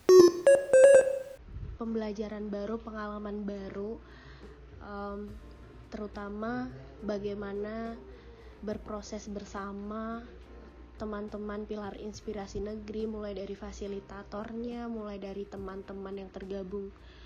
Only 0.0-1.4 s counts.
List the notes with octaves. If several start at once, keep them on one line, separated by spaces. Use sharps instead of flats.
F#4
F4
C#5
C5
C#5
C5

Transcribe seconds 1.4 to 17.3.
pembelajaran baru pengalaman baru um, terutama bagaimana berproses bersama teman-teman pilar inspirasi negeri mulai dari fasilitatornya mulai dari teman-teman yang tergabung